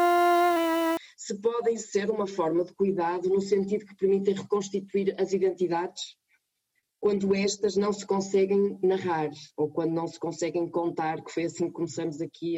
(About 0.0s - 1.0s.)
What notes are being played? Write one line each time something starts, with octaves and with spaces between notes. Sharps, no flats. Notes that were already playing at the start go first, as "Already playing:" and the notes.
Already playing: F4
E4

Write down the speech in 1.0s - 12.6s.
se podem ser uma forma de cuidado no sentido que permitem reconstituir as identidades quando estas não se conseguem narrar ou quando não se conseguem contar, que foi assim que começamos aqui.